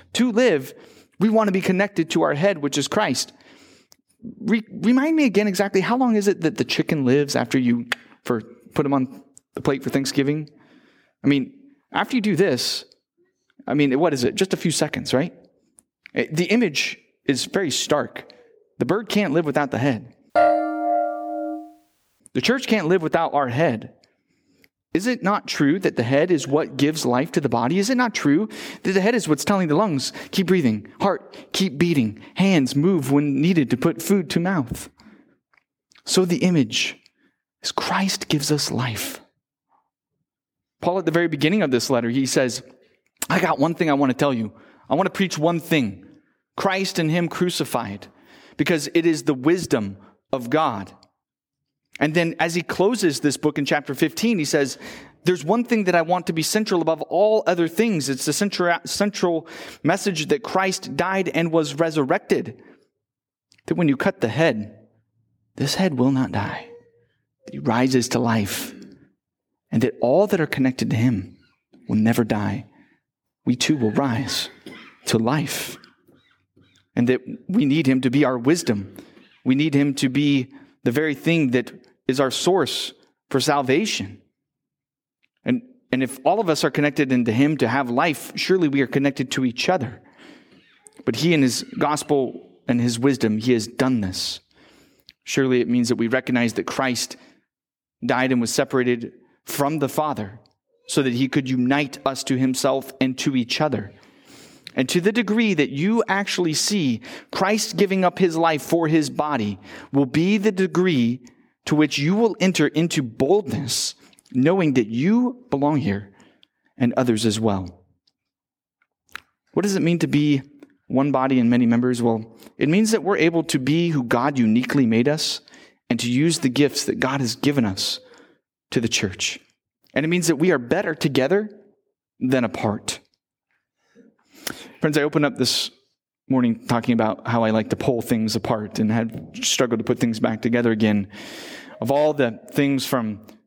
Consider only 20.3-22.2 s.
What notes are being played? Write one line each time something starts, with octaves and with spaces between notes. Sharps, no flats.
D#4 D5 F5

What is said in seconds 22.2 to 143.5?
The church can't live without our head. Is it not true that the head is what gives life to the body? Is it not true that the head is what's telling the lungs, keep breathing, heart, keep beating, hands move when needed to put food to mouth? So the image is Christ gives us life. Paul, at the very beginning of this letter, he says, I got one thing I want to tell you. I want to preach one thing Christ and Him crucified, because it is the wisdom of God. And then as he closes this book in chapter 15, he says, there's one thing that I want to be central above all other things. It's the central, central message that Christ died and was resurrected. That when you cut the head, this head will not die. That he rises to life. And that all that are connected to him will never die. We too will rise to life. And that we need him to be our wisdom. We need him to be the very thing that is our source for salvation. And, and if all of us are connected into Him to have life, surely we are connected to each other. But He, and His gospel and His wisdom, He has done this. Surely it means that we recognize that Christ died and was separated from the Father so that He could unite us to Himself and to each other. And to the degree that you actually see Christ giving up his life for his body will be the degree to which you will enter into boldness, knowing that you belong here and others as well. What does it mean to be one body and many members? Well, it means that we're able to be who God uniquely made us and to use the gifts that God has given us to the church. And it means that we are better together than apart. Friends, I opened up this morning talking about how I like to pull things apart and had struggled to put things back together again. Of all the things from